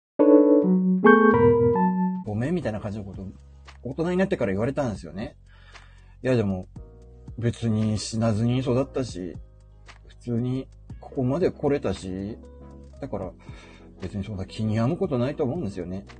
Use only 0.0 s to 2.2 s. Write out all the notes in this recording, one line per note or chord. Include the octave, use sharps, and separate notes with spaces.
D4 D#4 A4 B4 C#5
F#3
A3 B3 G#4 A4 C#6 G6
E2 G#2 B2 B3 A#4 B5
F#3 A5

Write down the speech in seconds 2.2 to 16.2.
ごめんみたいな感じのこと、大人になってから言われたんですよね。いやでも、別に死なずに育ったし、普通にここまで来れたし、だから、別にそんな気に病むことないと思うんですよね。